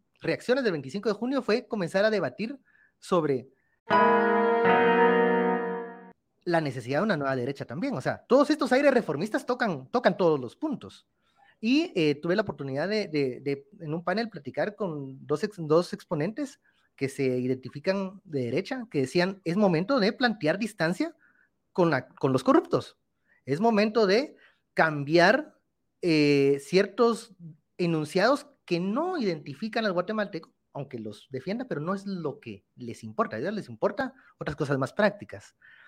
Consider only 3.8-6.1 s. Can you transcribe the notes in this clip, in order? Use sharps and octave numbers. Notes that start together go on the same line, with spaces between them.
G#3 A#3 E4 B5
F#3 B3 D#4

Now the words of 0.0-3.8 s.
reacciones del 25 de junio fue comenzar a debatir sobre